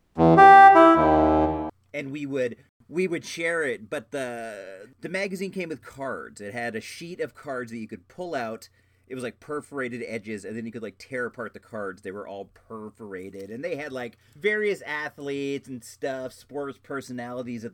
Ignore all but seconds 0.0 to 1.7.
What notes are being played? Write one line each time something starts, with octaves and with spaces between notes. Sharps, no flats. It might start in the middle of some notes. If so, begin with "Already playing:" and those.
E2
G4
E4
D#2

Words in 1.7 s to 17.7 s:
and we would we would share it. But the the magazine came with cards. It had a sheet of cards that you could pull out. It was like perforated edges, and then you could like tear apart the cards. They were all perforated, and they had like various athletes and stuff, sports personalities at